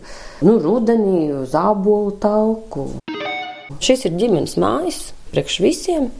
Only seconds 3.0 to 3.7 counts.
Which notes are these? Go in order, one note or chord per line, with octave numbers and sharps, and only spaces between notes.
D#4
G#4
D5
F#5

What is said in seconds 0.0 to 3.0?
Nu, rudenī, zābolu tauku.